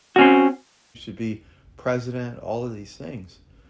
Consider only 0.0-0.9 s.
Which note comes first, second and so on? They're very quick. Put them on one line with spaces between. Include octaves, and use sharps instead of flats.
F#4 C#4 C4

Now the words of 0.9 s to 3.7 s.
should be president, all of these things.